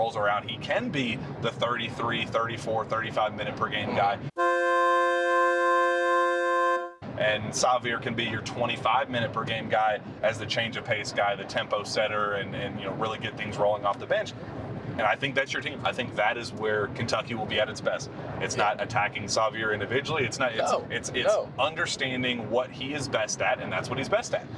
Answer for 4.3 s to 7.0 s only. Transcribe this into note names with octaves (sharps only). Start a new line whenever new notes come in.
F4 C5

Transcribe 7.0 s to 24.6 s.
And Sahvir can be your 25 minute per game guy as the change of pace guy, the tempo setter, and, and you know really get things rolling off the bench. And I think that's your team. I think that is where Kentucky will be at its best. It's not attacking Sahvir individually. It's not. It's No, it's it's no. understanding what he is best at, and that's what he's best at.